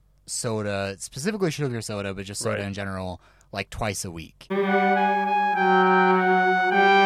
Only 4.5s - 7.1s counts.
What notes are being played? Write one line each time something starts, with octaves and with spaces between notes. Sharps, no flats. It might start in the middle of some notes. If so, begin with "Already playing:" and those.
Already playing: G3
F#5
G#5
G#5
F#3 G5
G5
F#5
G3 G5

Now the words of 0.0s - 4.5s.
soda, specifically sugar soda, but just soda Right. in general, like twice a week.